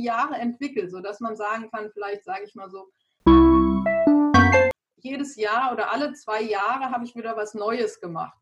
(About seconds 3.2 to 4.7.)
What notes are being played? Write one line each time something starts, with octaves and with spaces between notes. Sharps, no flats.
C2 E4 C#6
E5
D4
F#2 A#3 B3 C#6 G6 B6
C5 A5 C7